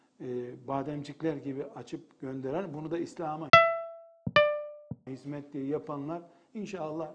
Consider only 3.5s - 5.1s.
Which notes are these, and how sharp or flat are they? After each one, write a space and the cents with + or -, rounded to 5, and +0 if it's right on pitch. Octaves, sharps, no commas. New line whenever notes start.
E5 +20
D5 +15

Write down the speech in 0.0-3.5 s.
e, bademcikler gibi açıp gönderen, bunu da İslam'a